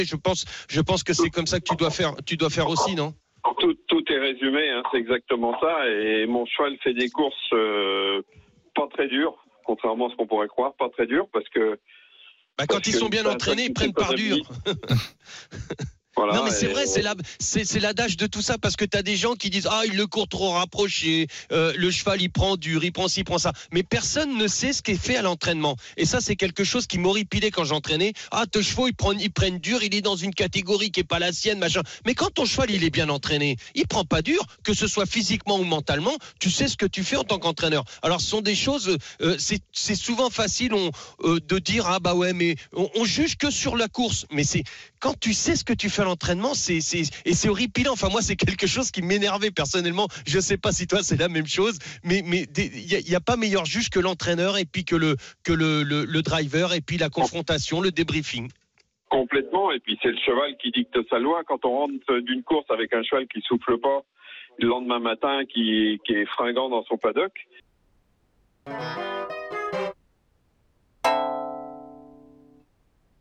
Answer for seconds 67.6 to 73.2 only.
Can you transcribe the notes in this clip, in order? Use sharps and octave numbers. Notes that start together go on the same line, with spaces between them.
C#3 A3
B2 D#3 B3
G3 B3 F4
D#5
F4 G#4
F#3 G3 C5
D3 C4 E5 B5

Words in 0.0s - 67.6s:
Je pense, je pense que c'est comme ça que tu dois faire, tu dois faire aussi, non? Tout, tout est résumé, hein, c'est exactement ça. Et mon cheval fait des courses euh, pas très dures, contrairement à ce qu'on pourrait croire, pas très dures, parce que Bah, quand Parce ils sont bien entraînés, ils prennent par dur. voilà. non mais c'est vrai, c'est la, c'est, l'adage de tout ça parce que t'as des gens qui disent ah il le court trop rapproché, euh, le cheval il prend dur, il prend ci, il prend ça, mais personne ne sait ce qui est fait à l'entraînement. Et ça c'est quelque chose qui m'horripilait quand j'entraînais. Ah tes chevaux ils prennent, ils prennent dur, il est dans une catégorie qui est pas la sienne machin. Mais quand ton cheval il est bien entraîné, il prend pas dur, que ce soit physiquement ou mentalement, tu sais ce que tu fais en tant qu'entraîneur. Alors ce sont des choses, euh, c'est, c'est souvent facile on, euh, de dire ah bah ouais mais on, on juge que sur la course, mais c'est quand tu sais ce que tu fais à l'entraînement, c'est, et c'est horripilant. Enfin, moi, c'est quelque chose qui m'énervait personnellement. Je sais pas si toi, c'est la même chose, mais, mais il y, a- pas meilleur juge que l'entraîneur et puis que le, que le, le, le driver et puis la confrontation, le débriefing. Complètement. Et puis c'est le cheval qui dicte sa loi. Quand on rentre d'une course avec un cheval qui souffle pas le lendemain matin, qui, qui est fringant dans son paddock.